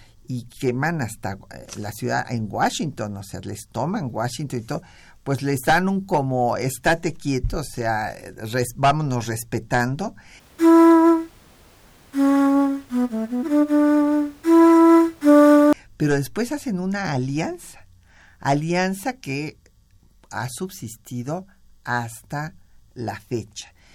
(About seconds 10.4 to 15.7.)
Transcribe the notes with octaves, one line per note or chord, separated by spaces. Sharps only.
E4
C#4
B3
A3
B3
E4
D4
D4
E4
D4